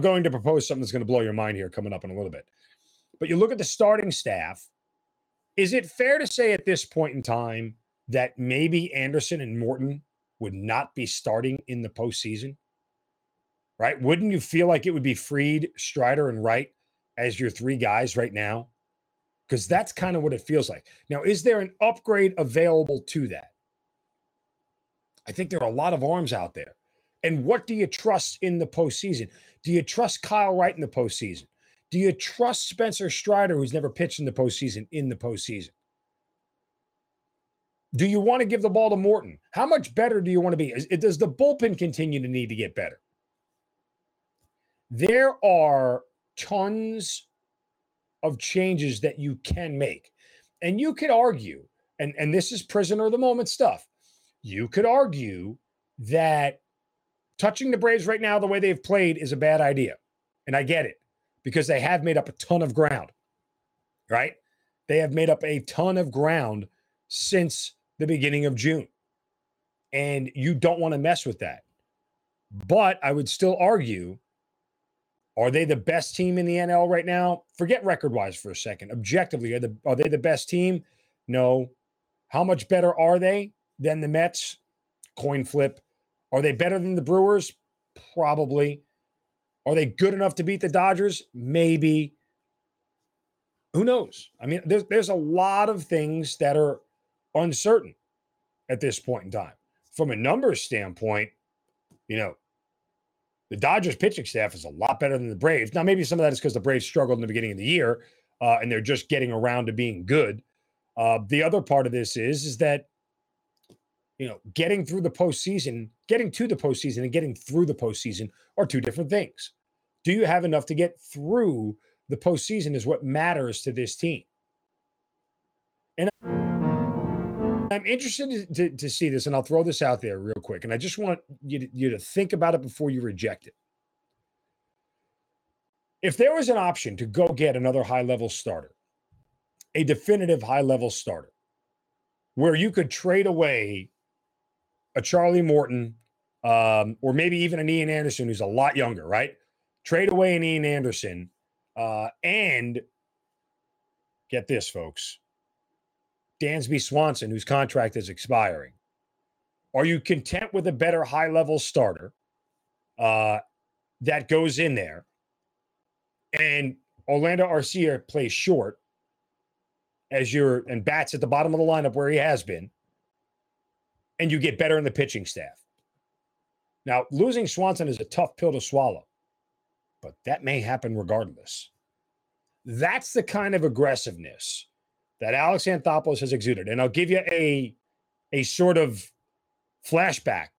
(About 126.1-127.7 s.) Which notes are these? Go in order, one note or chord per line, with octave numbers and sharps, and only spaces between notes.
F2 G#2 C#3 F3 A#3
F#1 A2 D#3 F#3 A#3 B3
D2 G#2 B2 D#3 F3
G1 D2 D3 A3 B3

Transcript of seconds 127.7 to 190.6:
I'm interested to, to, to see this, and I'll throw this out there real quick. And I just want you to, you to think about it before you reject it. If there was an option to go get another high level starter, a definitive high level starter, where you could trade away a Charlie Morton, um, or maybe even an Ian Anderson who's a lot younger, right? Trade away an Ian Anderson, uh, and get this, folks, Dansby Swanson, whose contract is expiring. Are you content with a better high level starter uh, that goes in there and Orlando Arcia plays short as you're and bats at the bottom of the lineup where he has been, and you get better in the pitching staff. Now, losing Swanson is a tough pill to swallow, but that may happen regardless. That's the kind of aggressiveness that Alex Anthopoulos has exuded. And I'll give you a, a sort of flashback